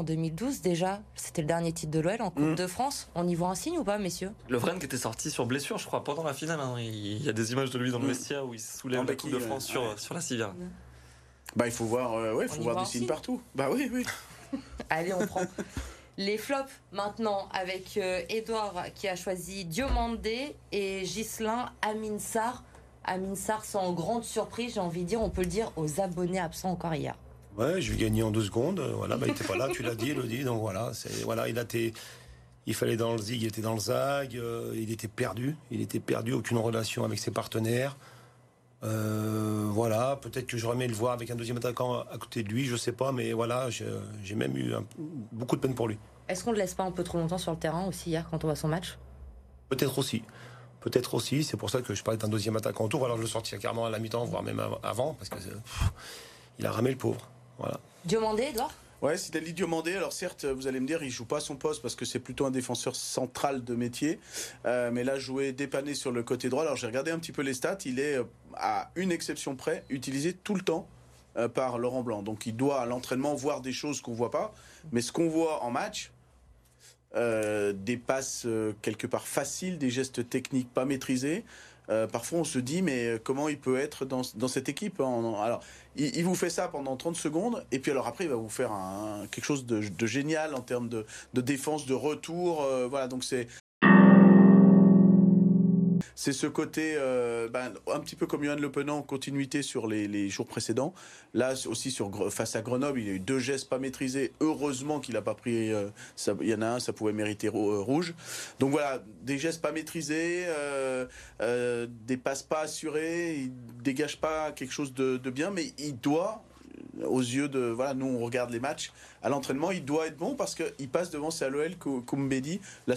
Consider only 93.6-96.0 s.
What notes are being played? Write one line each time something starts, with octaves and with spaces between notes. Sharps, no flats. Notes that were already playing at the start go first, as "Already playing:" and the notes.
C2 F2